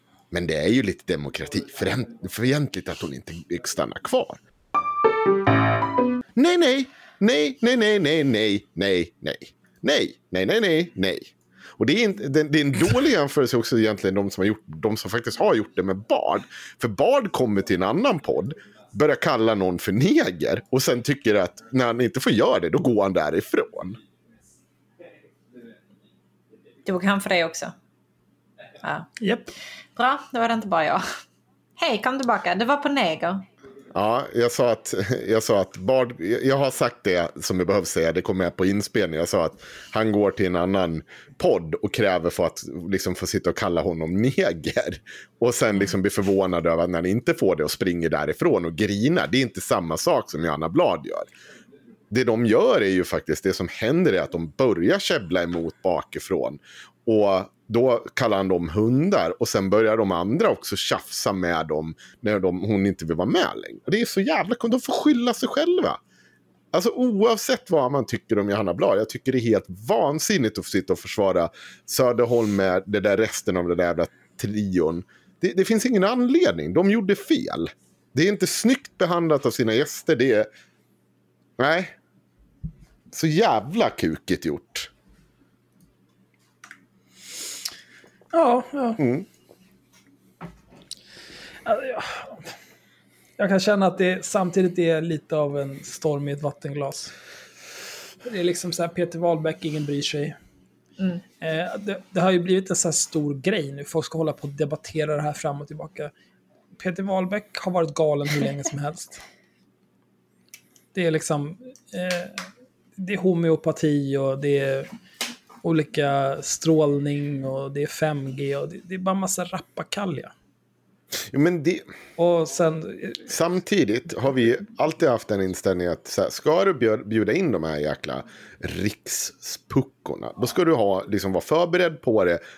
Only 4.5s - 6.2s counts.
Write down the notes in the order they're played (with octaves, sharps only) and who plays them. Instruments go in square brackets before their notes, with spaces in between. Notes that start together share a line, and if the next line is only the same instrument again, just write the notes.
[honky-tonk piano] D6
A4
G3
A1
B5
B3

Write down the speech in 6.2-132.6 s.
Nej, nej, nej, nej, nej, nej, nej, nej, nej, nej, nej, nej, nej, nej. Och det är, inte, det, det är en dålig jämförelse också egentligen de som, har gjort, de som faktiskt har gjort det med Bard. För Bard kommer till en annan podd, börjar kalla någon för neger och sen tycker att när han inte får göra det, då går han därifrån. Dog han för det också? Ja. Yep. Bra, då var det inte bara jag. Hej, kom tillbaka. Det var på neger. Ja, jag sa att, jag sa att Bard, jag har sagt det som jag behöver säga, det kom med på inspelningen. Jag sa att han går till en annan podd och kräver för att liksom få sitta och kalla honom neger. Och sen liksom blir förvånad över att när han inte får det och springer därifrån och grinar. Det är inte samma sak som Johanna Blad gör. Det de gör är ju faktiskt, det som händer är att de börjar käbbla emot bakifrån. Och då kallar han dem hundar och sen börjar de andra också tjafsa med dem när de, hon inte vill vara med längre. Det är så jävla De får skylla sig själva. Alltså oavsett vad man tycker om Johanna Blad. Jag tycker det är helt vansinnigt att sitta och försvara Söderholm med det där resten av den där jävla trion. Det, det, finns ingen anledning. De gjorde fel. Det är inte snyggt behandlat av sina gäster. Det är... Nej. Så jävla kukigt gjort. Ja, ja. Mm. Jag kan känna att det samtidigt är lite av en storm i ett vattenglas. Det är liksom så här Peter Wahlbeck, ingen bryr sig. Mm. Eh, det, det, har ju blivit en så här stor grej nu. Folk ska hålla på och debattera det här fram och tillbaka. Peter Wahlbeck har varit galen hur länge som helst. Det är liksom... Eh, det är homeopati och det är olika strålning och det är 5G och det, det är bara massa rappakalja. Ja, men det... Och sen... Samtidigt har vi alltid haft den inställningen att så här, ska du bjuda in de här jäkla rikspuckorna. Då ska du ha, liksom, vara förberedd på det